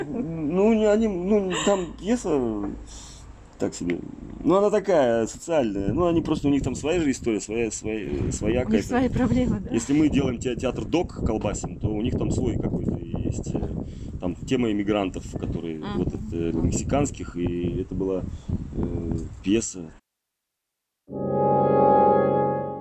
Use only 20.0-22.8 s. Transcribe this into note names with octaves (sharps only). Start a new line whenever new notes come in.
F#1 C#2 G3 C4 C#4 G#4